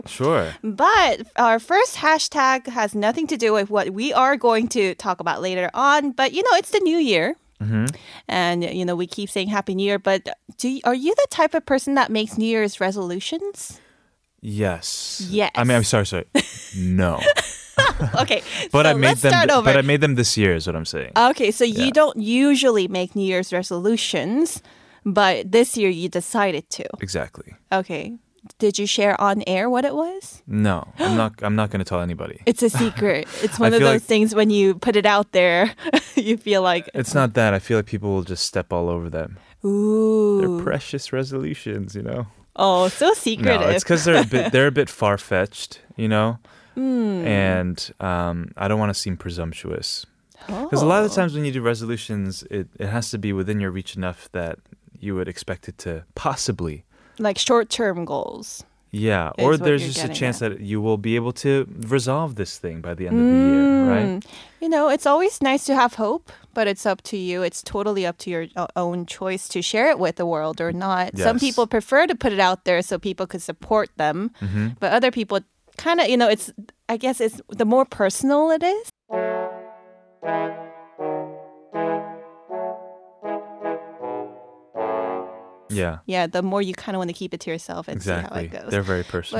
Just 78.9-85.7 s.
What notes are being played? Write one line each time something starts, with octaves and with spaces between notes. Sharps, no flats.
F#3 A3
E3 G#3
D#3 F#3
E3 G#3
F#3 A3
E3 G#3
E3 G#3
G#2 B2
F#2 A2